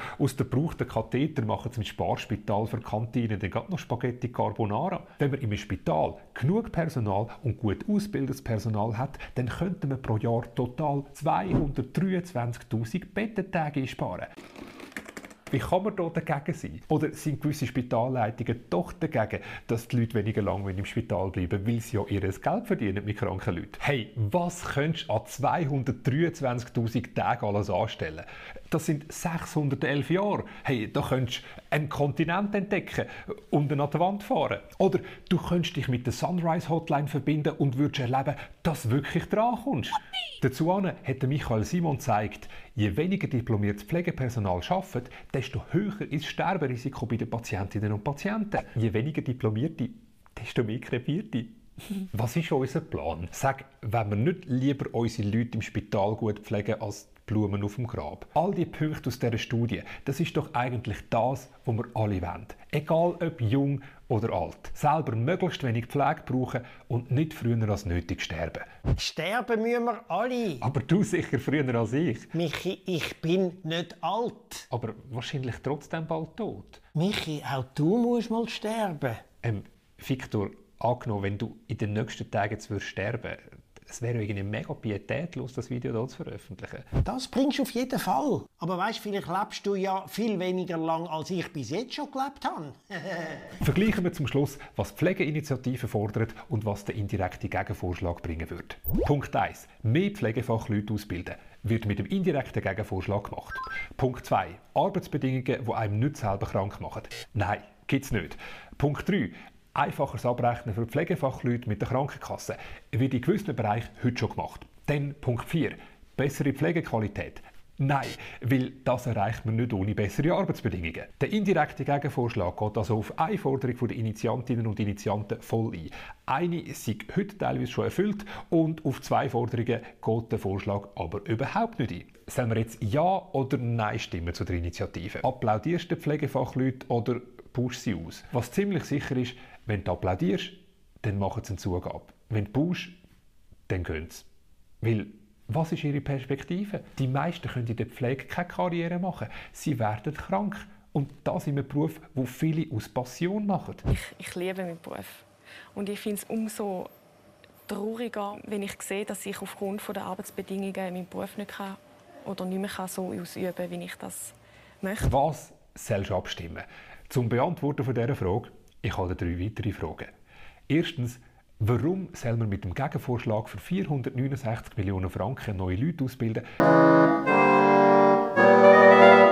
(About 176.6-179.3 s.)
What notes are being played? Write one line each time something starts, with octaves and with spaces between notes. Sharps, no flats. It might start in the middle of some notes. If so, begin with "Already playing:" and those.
Already playing: C#3 E3 G#3
D3 G3 A#3 C5
A#2 G3 B3 C#5
D5
D#5
D5
E5
F5
E5